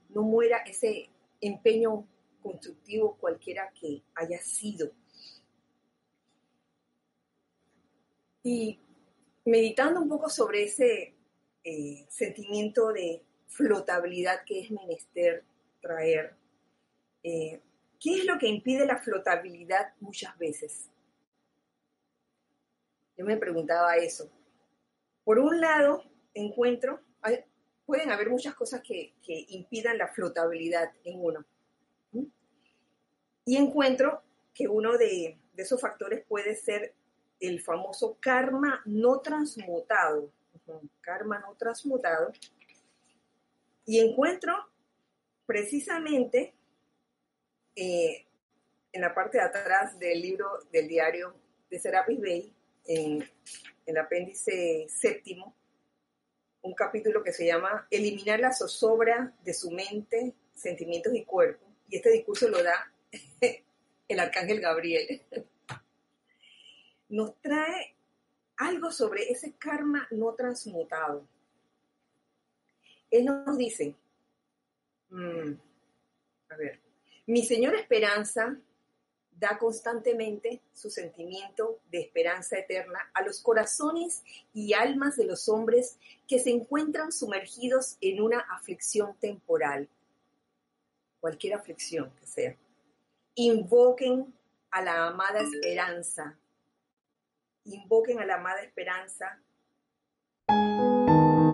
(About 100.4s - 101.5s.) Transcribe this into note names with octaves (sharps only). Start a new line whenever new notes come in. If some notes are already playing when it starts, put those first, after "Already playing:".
G#3 G#5
B3
D#3 A5
D#3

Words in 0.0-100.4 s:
no muera ese empeño constructivo cualquiera que haya sido. Y meditando un poco sobre ese eh, sentimiento de flotabilidad que es menester traer, eh, ¿qué es lo que impide la flotabilidad muchas veces? Yo me preguntaba eso. Por un lado, encuentro, pueden haber muchas cosas que, impidan la flotabilidad en uno. Y encuentro que uno de esos factores puede ser el famoso karma no transmutado. Karma no transmutado. Y encuentro precisamente eh, en la parte de atrás del libro del diario de Serapis Bay, en el apéndice séptimo, un capítulo que se llama Eliminar la zozobra de su mente, sentimientos y cuerpo. Y este discurso lo da el arcángel Gabriel nos trae algo sobre ese karma no transmutado. Él nos dice, mm, a ver, mi Señora Esperanza da constantemente su sentimiento de esperanza eterna a los corazones y almas de los hombres que se encuentran sumergidos en una aflicción temporal, cualquier aflicción que sea. Invoquen a la amada esperanza invoquen a la amada esperanza